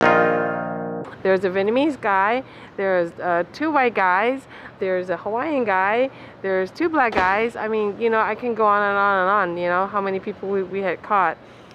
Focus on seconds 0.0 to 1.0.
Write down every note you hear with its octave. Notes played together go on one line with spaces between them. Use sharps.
A#1 D#3 D#4 F4